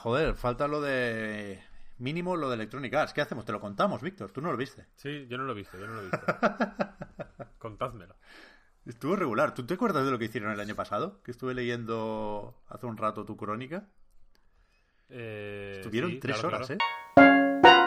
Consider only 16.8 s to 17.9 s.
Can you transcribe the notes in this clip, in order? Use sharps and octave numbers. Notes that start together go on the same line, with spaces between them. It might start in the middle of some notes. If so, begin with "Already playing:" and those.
Already playing: A#5 C#6
C#4 C#5 F5
F4 B4 F#5 A#5